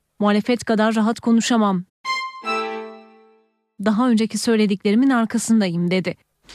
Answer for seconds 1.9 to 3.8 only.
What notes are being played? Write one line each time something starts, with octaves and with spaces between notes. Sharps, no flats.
C6
A3 E4 G4 E6